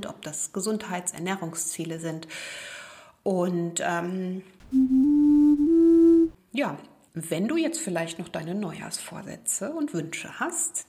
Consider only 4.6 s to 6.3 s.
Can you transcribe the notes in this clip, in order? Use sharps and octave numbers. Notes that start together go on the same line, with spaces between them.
C4
C4
D4
D4
E4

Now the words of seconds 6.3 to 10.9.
ja, wenn du jetzt vielleicht noch deine Neujahrsvorsätze und Wünsche hast,